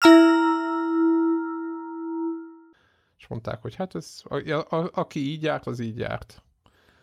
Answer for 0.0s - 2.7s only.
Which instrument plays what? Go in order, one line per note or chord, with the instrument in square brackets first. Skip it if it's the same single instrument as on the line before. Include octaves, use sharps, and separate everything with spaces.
[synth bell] E4 A#5 E6 F6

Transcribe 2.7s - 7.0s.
és mondták, hogy hát ez, a, a, a, aki így járt, az így járt.